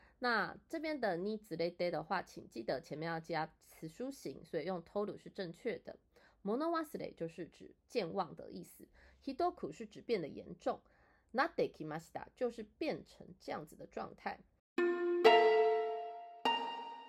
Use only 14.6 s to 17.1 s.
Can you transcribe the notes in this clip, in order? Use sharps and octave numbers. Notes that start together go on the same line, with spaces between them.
F4
A4 E5 F5 A#5
A#5